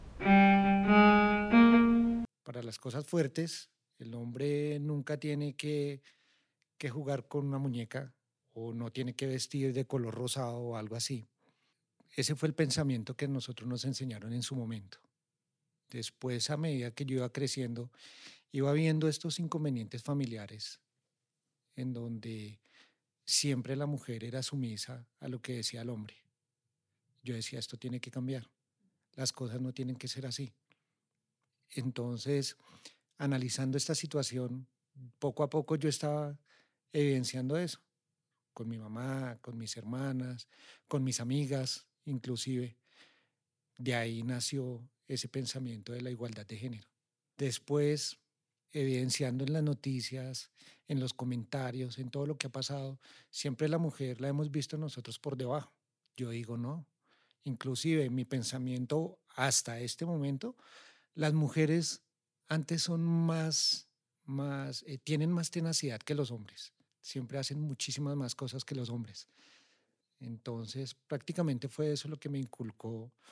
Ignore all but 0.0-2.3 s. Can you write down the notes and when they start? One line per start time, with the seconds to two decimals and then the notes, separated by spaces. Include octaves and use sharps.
0.21 G3
0.86 G#3
1.51 A#3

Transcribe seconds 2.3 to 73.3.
para las cosas fuertes, el hombre nunca tiene que, que jugar con una muñeca o no tiene que vestir de color rosado o algo así ese fue el pensamiento que nosotros nos enseñaron en su momento. Después, a medida que yo iba creciendo, iba viendo estos inconvenientes familiares en donde siempre la mujer era sumisa a lo que decía el hombre. Yo decía, esto tiene que cambiar. Las cosas no tienen que ser así. Entonces, analizando esta situación, poco a poco yo estaba evidenciando eso, con mi mamá, con mis hermanas, con mis amigas, inclusive. De ahí nació ese pensamiento de la igualdad de género. Después, evidenciando en las noticias, en los comentarios, en todo lo que ha pasado, siempre la mujer la hemos visto nosotros por debajo. Yo digo, no. Inclusive mi pensamiento hasta este momento, las mujeres antes son más, más eh, tienen más tenacidad que los hombres. Siempre hacen muchísimas más cosas que los hombres. Entonces, prácticamente fue eso lo que me inculcó